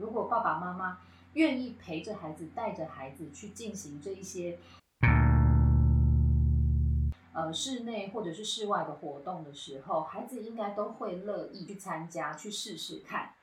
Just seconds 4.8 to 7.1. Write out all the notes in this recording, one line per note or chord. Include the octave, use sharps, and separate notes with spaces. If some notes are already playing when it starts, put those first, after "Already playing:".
D2 A#2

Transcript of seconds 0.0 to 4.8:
如果爸爸妈妈愿意陪着孩子，带着孩子去进行这一些